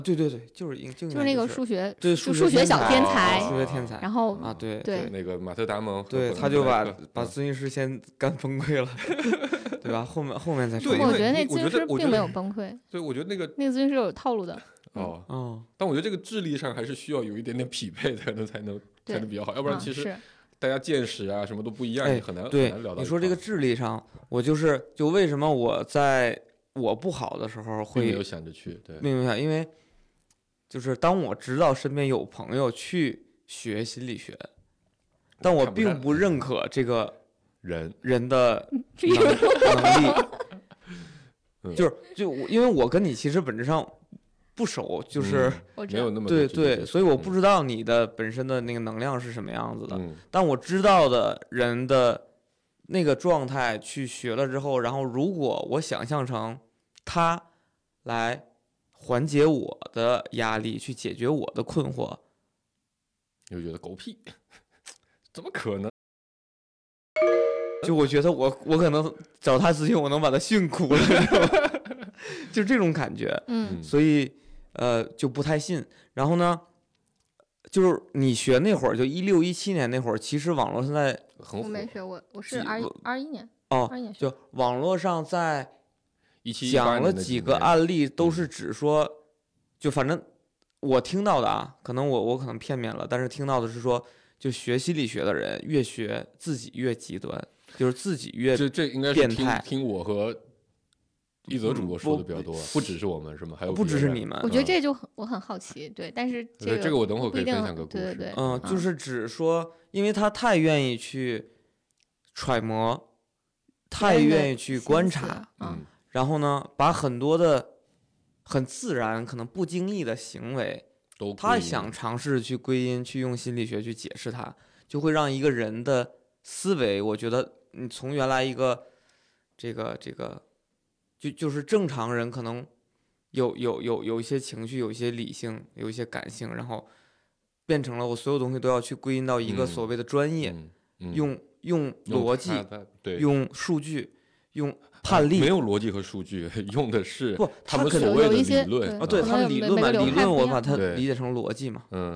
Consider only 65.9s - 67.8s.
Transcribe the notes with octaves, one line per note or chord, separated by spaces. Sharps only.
D#5
F4
A#4
C#5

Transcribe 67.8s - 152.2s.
就我觉得我我可能找他咨询，我能把他训哭了，就这种感觉，嗯。嗯。所以呃就不太信。然后呢，就是你学那会儿，就一六一七年那会儿，其实网络现在很火。我没，学过，我是几二我二一年，哦二一年就网络上在讲了几个案例，都是指说，就反正我听到的啊，可能我我可能片面了，但是听到的是说，就学心理学的人越学自己越极端，就是自己越这这应该是听变态。听我和一则主播说的比较多，不只是我们是吗？还有不只是你们。我，觉得这就很我很好奇，对，但是这个对这个我等会儿可以分享个故事。对对对，嗯，就是只说，因为他太愿意去揣摩，太愿意去观察，，嗯。嗯。然后呢，把很多的很自然、可能不经意的行为。都他想尝试去归因，去用心理学去解释它，就会让一个人的思维，我觉得你从原来一个这个这个，就就是正常人可能有有有有一些情绪，有一些理性，有一些感性，然后变成了我所有东西都要去归因到一个嗯所谓的专业，嗯嗯。用用用逻辑用数据，用判例。没。有逻辑和数据， 用的是不他们所谓的理论啊，对他们理论嘛，理论我把它理解成逻辑嘛，嗯。